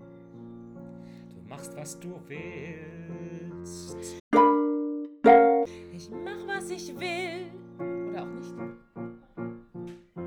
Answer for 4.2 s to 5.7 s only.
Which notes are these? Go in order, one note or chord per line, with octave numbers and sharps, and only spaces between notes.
D4 A#4 D#5 B5
C#4 A#4 F5 F#5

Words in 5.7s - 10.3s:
Ich mach, was ich will. Oder auch nicht.